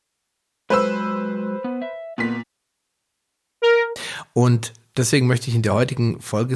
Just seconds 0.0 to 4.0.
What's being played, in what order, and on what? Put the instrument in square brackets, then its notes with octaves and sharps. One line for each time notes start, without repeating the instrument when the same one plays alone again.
[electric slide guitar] F#3 G#3 [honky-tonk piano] B4 C5 E6
[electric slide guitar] B3
E5
[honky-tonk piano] A#2 B6 [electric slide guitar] B3 F4 B4
[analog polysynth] A#4